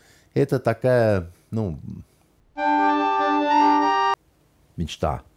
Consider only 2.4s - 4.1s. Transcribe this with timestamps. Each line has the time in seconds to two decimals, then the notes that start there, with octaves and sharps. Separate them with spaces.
2.57 D4 G5
2.78 G4
2.88 A5
2.99 G4
3.19 D4 A5
3.40 D4
3.50 A#5
3.60 G4
3.81 G4 A#5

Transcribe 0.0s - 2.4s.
это такая, ну,